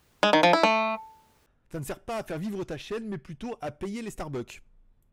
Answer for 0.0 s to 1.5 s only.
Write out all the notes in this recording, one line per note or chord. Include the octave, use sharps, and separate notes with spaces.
G#3
D#3
F3
E4
A3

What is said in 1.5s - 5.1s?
ça ne sert pas à faire vivre ta chaîne, mais plutôt à payer les Starbucks.